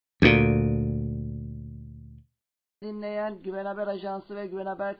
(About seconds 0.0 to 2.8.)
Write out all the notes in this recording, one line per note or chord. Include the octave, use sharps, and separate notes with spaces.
D2 A#2